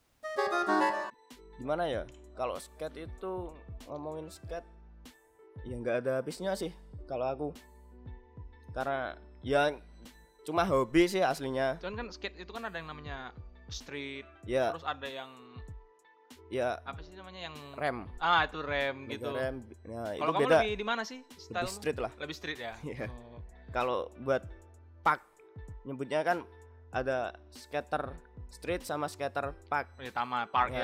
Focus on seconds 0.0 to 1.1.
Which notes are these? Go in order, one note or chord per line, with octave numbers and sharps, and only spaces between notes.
D#5
G4 G#4 C#5
F4 D#6
G#3 D#4 F#4
C#5 A5 B5
D5